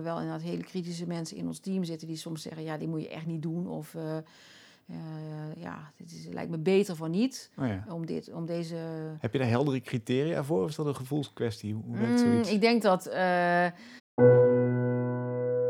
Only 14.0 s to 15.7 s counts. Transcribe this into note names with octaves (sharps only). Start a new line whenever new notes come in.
B2 B4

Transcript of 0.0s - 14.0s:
wel inderdaad hele kritische mensen in ons team zitten die soms zeggen, ja, die moet je echt niet doen. Of uh, ja, het is, lijkt me beter van niet oh ja. om, dit, om deze... Heb je daar heldere criteria voor of is dat een gevoelskwestie? Hoe werkt mm, zoiets? Ik denk dat,